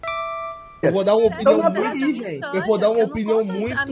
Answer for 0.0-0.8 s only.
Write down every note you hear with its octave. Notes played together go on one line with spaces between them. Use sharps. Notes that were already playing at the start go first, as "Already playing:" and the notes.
E5 D6